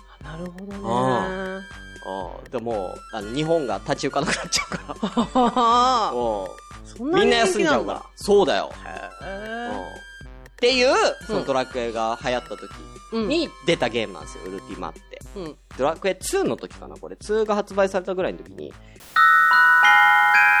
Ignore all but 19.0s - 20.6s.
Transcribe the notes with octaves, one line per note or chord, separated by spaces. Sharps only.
D#6 E6 F#6 A#6
B5 D#6 F#6
G#5 B5 F6 A#6 C7 G7
G6 G#6 D7 D#7